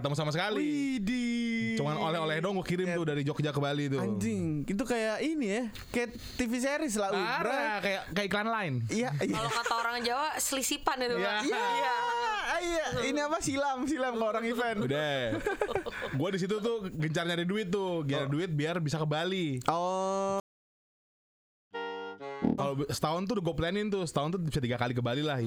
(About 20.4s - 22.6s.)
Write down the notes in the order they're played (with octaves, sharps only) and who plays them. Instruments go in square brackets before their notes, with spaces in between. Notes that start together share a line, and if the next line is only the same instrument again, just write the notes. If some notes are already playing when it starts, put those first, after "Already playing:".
[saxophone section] G2 A#4
C#3
[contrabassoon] D#1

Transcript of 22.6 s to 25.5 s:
Kalau setahun tuh udah gue planning tuh Setahun tuh bisa tiga kali ke Bali lah